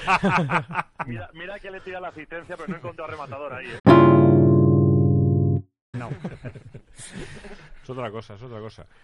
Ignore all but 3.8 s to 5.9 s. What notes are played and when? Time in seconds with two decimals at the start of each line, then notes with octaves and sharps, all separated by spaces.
3.87 G2 A#2 C#3 E4 F4